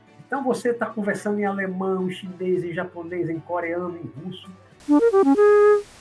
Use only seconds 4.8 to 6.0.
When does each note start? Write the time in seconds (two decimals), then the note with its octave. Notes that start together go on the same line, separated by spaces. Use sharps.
4.88 D4
5.00 A#4
5.12 G4
5.24 C#4
5.36 G#4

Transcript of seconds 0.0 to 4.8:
Então você está conversando em alemão, em chinês, em japonês, em coreano, em russo.